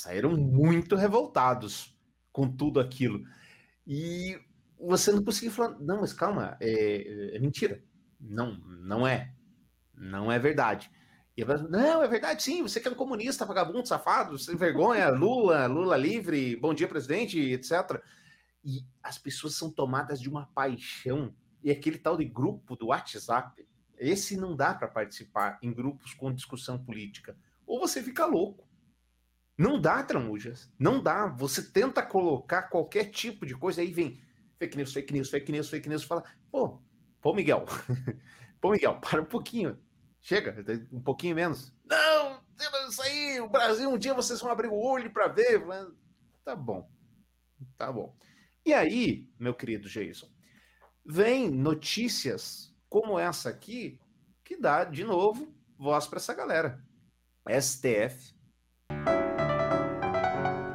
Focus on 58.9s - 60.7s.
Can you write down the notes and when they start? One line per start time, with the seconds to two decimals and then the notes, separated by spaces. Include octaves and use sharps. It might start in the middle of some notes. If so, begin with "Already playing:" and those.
Already playing: D2
59.06 D3 F#3 C#4 E4 E5
59.38 D2 E5
59.49 D5
59.59 E5
59.70 D3 F#3 C#4 E4 E5
60.02 F#2 G5
60.14 E5
60.24 F#5
60.34 C#3 F#3
60.45 F#5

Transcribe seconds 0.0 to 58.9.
saíram muito revoltados com tudo aquilo. E você não conseguia falar, não, mas calma, é, é mentira. Não, não é. Não é verdade. E eu, não, é verdade, sim, você que é um comunista, vagabundo, safado, sem vergonha, Lula, Lula livre, bom dia, presidente, etc. E as pessoas são tomadas de uma paixão. E aquele tal de grupo do WhatsApp, esse não dá para participar em grupos com discussão política. Ou você fica louco. Não dá, Tramujas. Não dá. Você tenta colocar qualquer tipo de coisa, aí vem fake news, fake news, fake news, fake news, fala, pô, pô, Miguel, pô, Miguel, para um pouquinho, chega, um pouquinho menos. Não, isso aí, o Brasil, um dia vocês vão abrir o olho para ver. Tá bom, tá bom. E aí, meu querido Jason, vem notícias como essa aqui que dá, de novo, voz para essa galera. STF